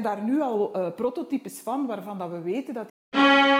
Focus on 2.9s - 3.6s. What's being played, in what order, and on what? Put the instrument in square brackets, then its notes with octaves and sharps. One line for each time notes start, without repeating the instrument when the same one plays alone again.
[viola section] C#4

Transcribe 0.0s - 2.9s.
daar nu al eh, prototypes van, waarvan dat we weten dat